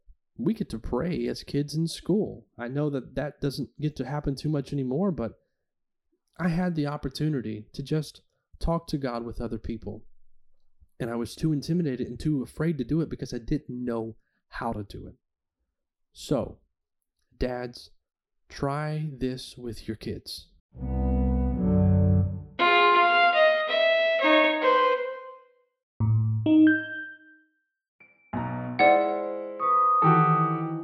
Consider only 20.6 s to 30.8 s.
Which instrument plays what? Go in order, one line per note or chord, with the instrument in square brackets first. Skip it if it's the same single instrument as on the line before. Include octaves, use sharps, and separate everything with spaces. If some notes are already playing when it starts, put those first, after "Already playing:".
[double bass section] C2 B3
B1 F#2 D3 F#3
[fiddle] F4 G#4
F5
D#5
E5
D#4 C#5
B4 C5
[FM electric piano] A2
D#4
G6
[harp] D7
[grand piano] B1 B2 A#5
[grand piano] G#3 E4 [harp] F4 C5 [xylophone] D5 F#5
[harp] B4 C#6 [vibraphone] D#6
[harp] D#3 E3 E4 [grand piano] F#4 G4 A4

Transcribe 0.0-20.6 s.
we get to pray as kids in school. I know that that doesn't get to happen too much anymore, but I had the opportunity to just talk to God with other people and I was too intimidated and too afraid to do it because I didn't know how to do it. So, dads, try this with your kids.